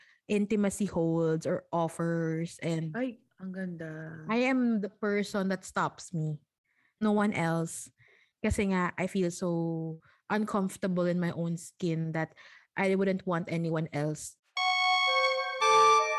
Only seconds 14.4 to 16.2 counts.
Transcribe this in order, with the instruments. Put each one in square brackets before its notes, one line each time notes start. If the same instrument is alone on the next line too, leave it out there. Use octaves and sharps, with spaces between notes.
[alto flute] F#5 [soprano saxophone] C#6
[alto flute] C5
[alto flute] A4 [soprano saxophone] A5 [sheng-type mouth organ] D6
[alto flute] D#5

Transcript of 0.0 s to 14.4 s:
intimacy holds or offers and Ay, ang ganda. I am the person that stops me. No one else. Kasi nga, I feel so uncomfortable in my own skin that I wouldn't want anyone else